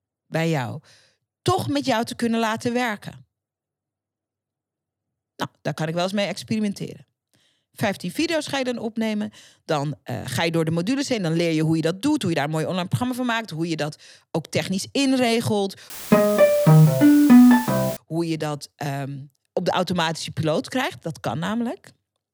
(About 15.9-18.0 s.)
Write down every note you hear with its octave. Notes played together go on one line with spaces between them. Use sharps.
G#3
D5
D#3
C3
D4
B3
A5
C2